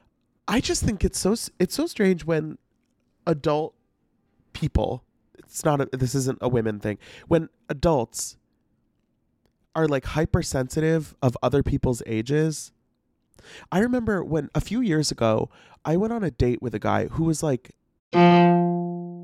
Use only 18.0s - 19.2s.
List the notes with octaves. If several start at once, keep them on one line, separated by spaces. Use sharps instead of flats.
F3